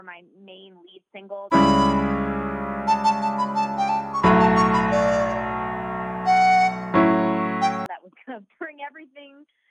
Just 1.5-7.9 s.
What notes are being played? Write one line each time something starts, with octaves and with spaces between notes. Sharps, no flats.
C#2 C#3 G3 C#4 E4 B5
A5
A5
A5
B5
A5
G5
A5
C#6
B1 A2 F#3 A3 B5
A5
C#6
B5
D5
F#5
A2 F#3 C#4 E4
G5